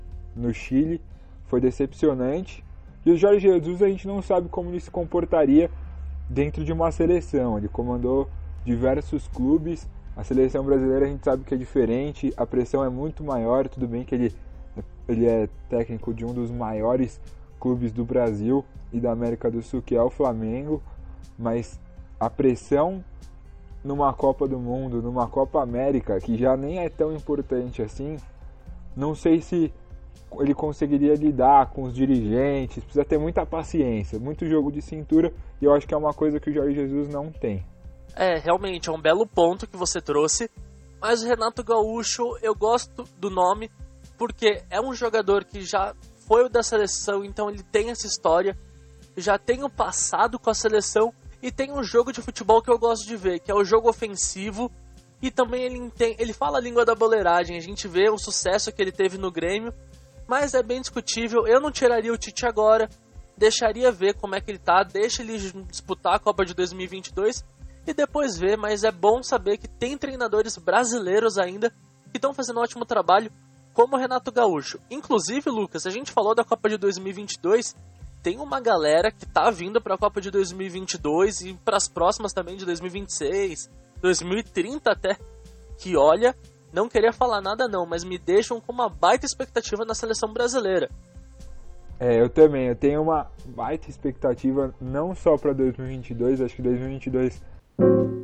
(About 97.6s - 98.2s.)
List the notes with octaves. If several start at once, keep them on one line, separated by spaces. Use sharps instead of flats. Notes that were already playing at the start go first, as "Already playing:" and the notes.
A2 F#3 C4 F#4